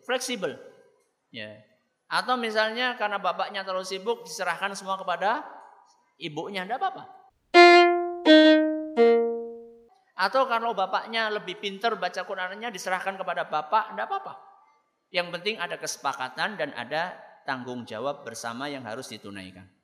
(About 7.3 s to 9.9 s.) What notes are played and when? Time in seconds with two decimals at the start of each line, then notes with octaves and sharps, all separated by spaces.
7.54 F4
8.26 D#4
8.97 A#3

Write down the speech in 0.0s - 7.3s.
Fleksibel. Ya. Atau misalnya karena bapaknya terlalu sibuk diserahkan semua kepada ibunya. Tidak apa-apa.